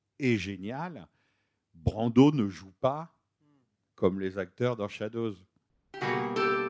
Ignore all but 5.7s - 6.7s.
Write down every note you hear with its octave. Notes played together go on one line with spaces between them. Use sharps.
G4
B2 G3 A#3 F#4 G#4
G4 A4